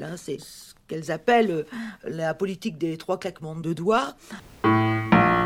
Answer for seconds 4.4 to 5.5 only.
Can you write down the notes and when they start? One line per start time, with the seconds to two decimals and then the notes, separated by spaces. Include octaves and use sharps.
4.64 A2
5.12 A#1